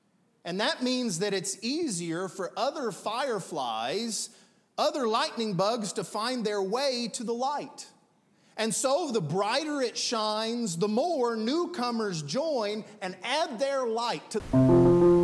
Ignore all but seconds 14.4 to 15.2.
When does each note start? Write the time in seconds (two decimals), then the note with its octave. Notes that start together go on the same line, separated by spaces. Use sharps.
14.53 C3
14.69 F3
14.85 F3
15.01 F3